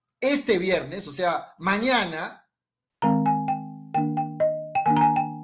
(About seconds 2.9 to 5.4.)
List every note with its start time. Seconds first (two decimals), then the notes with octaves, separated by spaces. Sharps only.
3.02 D#3 G#3 C4 A#5
3.26 G#5
3.48 G5
3.94 D#3 A#3 D4 G5
4.17 G5
4.40 D#5
4.75 G5
4.86 D#3 A#3 D4 G#5
4.97 A#5
5.01 G#5
5.16 G5